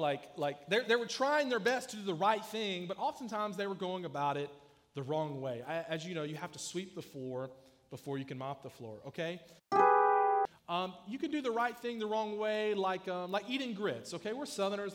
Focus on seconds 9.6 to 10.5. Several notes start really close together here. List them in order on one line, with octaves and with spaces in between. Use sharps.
G4 G#4 B4